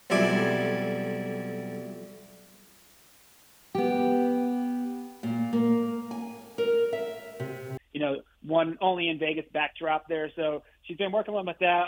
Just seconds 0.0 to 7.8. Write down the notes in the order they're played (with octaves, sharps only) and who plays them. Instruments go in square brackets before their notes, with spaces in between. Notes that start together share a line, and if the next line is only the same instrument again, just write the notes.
[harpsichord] B1 F2 G3 E4 G#5 D6
[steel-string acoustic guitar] B3 G4
[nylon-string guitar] A#2
A#3
G#5
A#4
E5
C3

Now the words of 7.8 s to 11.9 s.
you know, one only in Vegas backdrop there. So she's been working with that.